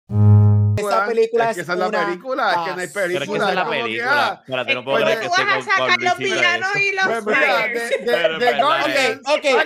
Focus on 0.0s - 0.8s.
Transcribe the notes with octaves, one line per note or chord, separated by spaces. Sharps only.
G#2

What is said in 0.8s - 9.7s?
Esa película es es, que esa es la una película, es que no hay basura. Pero es que película. esa es la película. Espérate, no puedo pues, creer ¿Cómo que tú vas esté a con, sacar los villanos y los Pues. Guardians, Ok,